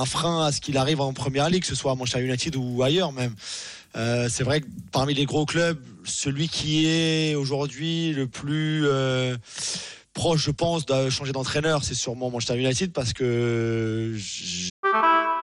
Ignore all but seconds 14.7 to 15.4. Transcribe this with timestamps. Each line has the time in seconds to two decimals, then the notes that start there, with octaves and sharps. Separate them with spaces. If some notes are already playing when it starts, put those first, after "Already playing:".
14.84 G4
14.93 A3
15.02 E4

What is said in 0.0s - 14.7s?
frein à ce qu'il arrive en première ligue, que ce soit à Manchester United ou ailleurs même. Euh, c'est vrai que parmi les gros clubs, celui qui est aujourd'hui le plus euh, proche, je pense, de changer d'entraîneur, c'est sûrement Manchester United parce que